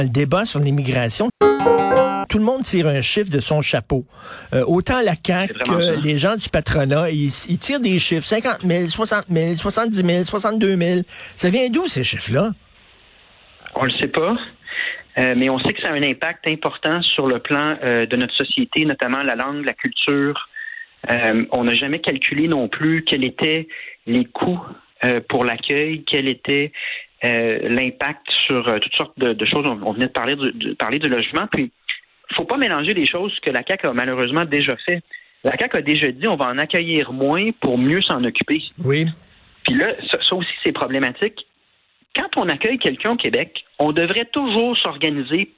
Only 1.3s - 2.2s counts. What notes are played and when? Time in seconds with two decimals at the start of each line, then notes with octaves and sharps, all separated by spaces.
1.41 C#4 G#4
1.60 G3
1.66 A#4
1.78 G3
1.91 C5
1.96 G3